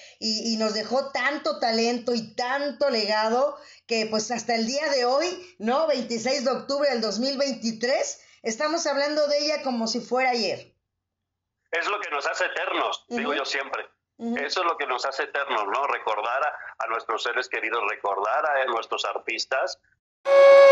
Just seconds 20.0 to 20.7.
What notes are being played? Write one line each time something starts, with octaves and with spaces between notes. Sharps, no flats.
C#5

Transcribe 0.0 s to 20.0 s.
y, y nos dejó tanto talento y tanto legado, que pues hasta el día de hoy, ¿no? 26 de octubre del 2023, estamos hablando de ella como si fuera ayer. Es lo que nos hace eternos, digo yo siempre. Eso es lo que nos hace eternos, ¿no? Recordar a, a nuestros seres queridos, recordar a nuestros artistas